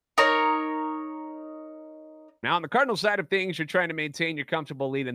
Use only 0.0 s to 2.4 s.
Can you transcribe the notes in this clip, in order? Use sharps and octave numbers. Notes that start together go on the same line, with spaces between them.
D#4 A#4 C#5 A#5